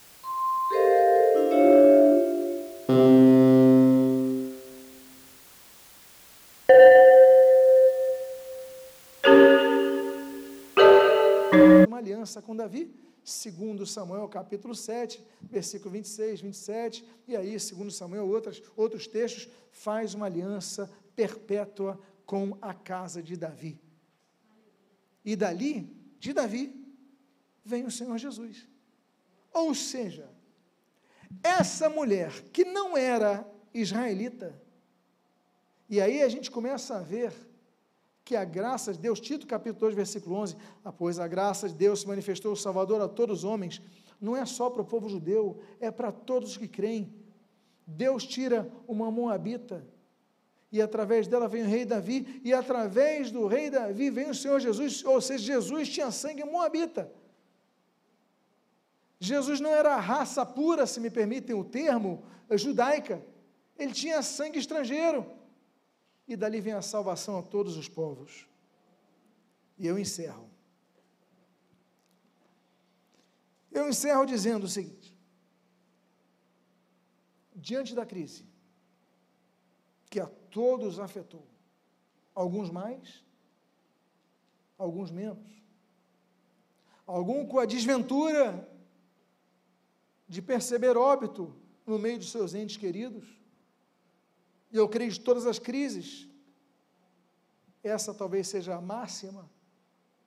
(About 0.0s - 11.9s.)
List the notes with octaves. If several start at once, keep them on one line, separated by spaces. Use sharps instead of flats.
C6
G4 A4 A#4 C5 D#5 F5
D4 E4 F5
D4 F4 G4 C#5 E5
C3
C5
C#4 G4 A#4 C#5
G4 A4 B4 D5 D#5 A5
F#3 D#4 C#5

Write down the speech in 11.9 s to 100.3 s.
uma aliança com Davi, segundo Samuel capítulo 7, versículo 26, 27, e aí, segundo Samuel, outros, outros textos, faz uma aliança perpétua com a casa de Davi. E dali, de Davi, vem o Senhor Jesus. Ou seja, essa mulher que não era israelita, e aí a gente começa a ver que a graça de Deus, Tito capítulo 2, versículo 11, ah, pois a graça de Deus se manifestou o Salvador a todos os homens, não é só para o povo judeu, é para todos os que creem. Deus tira uma moabita, e através dela vem o rei Davi, e através do rei Davi vem o Senhor Jesus, ou seja, Jesus tinha sangue moabita. Jesus não era raça pura, se me permitem o termo, judaica, ele tinha sangue estrangeiro e dali vem a salvação a todos os povos. E eu encerro. Eu encerro dizendo o seguinte: diante da crise, que a todos afetou, alguns mais, alguns menos, algum com a desventura de perceber óbito no meio dos seus entes queridos, e eu creio de todas as crises, essa talvez seja a máxima,